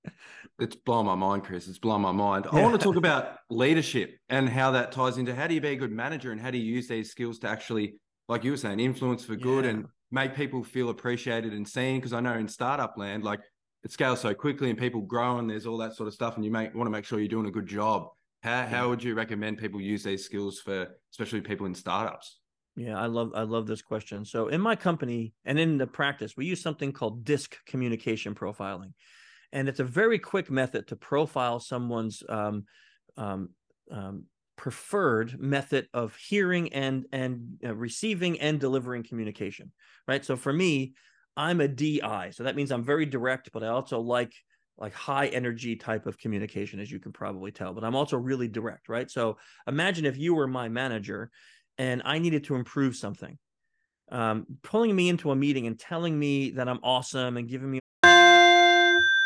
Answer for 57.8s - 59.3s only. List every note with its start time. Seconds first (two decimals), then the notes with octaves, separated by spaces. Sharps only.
58.04 F4 F5 G6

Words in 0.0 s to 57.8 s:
it's blowing my mind, Chris. It's blowing my mind. I want to talk about leadership and how that ties into how do you be a good manager and how do you use these skills to actually, like you were saying, influence for good yeah. and make people feel appreciated and seen. Because I know in startup land, like it scales so quickly and people grow and there's all that sort of stuff, and you make want to make sure you're doing a good job. How how would you recommend people use these skills for, especially people in startups? Yeah, I love I love this question. So in my company and in the practice, we use something called DISC communication profiling, and it's a very quick method to profile someone's um, um, um, preferred method of hearing and and uh, receiving and delivering communication right so for me i'm a di so that means i'm very direct but i also like like high energy type of communication as you can probably tell but i'm also really direct right so imagine if you were my manager and i needed to improve something um, pulling me into a meeting and telling me that i'm awesome and giving me